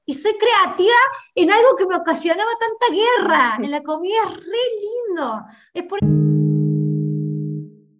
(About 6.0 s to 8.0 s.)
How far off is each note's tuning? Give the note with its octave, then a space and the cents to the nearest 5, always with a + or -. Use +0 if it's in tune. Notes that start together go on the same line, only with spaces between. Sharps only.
D#3 -40 G#3 +0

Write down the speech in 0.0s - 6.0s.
y soy creativa en algo que me ocasionaba tanta guerra. En la comida es re lindo. Es por